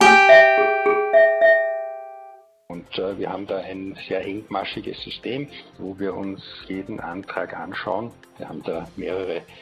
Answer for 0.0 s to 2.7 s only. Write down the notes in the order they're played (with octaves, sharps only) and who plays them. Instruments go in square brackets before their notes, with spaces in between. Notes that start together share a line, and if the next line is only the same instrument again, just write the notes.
[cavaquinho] G4 [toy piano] G#5
[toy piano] E5
G#4
G#4
E5
E5